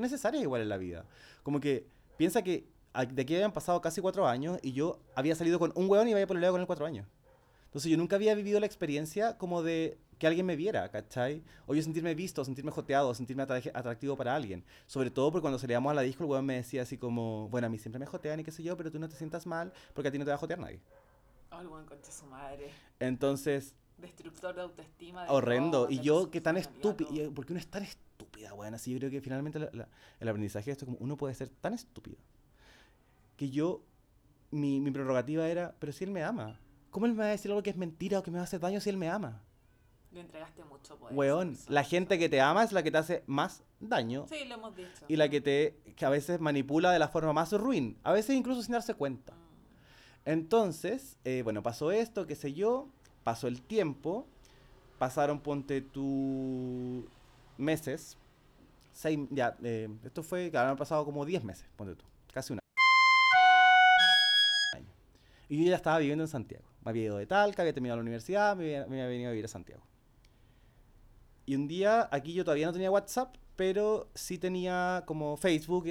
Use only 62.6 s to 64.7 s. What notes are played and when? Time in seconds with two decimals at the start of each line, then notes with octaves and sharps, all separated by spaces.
62.78 C6
63.32 F#5
63.98 G#6